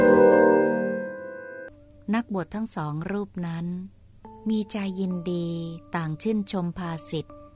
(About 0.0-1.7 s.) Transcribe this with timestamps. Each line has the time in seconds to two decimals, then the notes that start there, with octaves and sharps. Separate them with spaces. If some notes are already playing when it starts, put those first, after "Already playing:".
Already playing: D#3 G3 A#3 B4 C5
0.13 B4
0.32 C5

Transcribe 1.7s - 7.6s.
นักบวชทั้งสองรูปนั้นมีใจยินดีต่างชื่นชมภาสิทธิ์